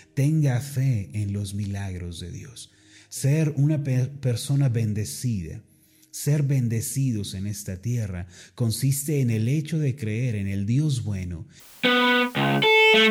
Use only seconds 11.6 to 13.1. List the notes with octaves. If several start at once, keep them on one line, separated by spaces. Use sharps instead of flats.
B3
C#2
A4
A3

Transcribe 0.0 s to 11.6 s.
Tenga fe en los milagros de Dios. Ser una persona bendecida ser bendecidos en esta tierra consiste en el hecho de creer en el Dios bueno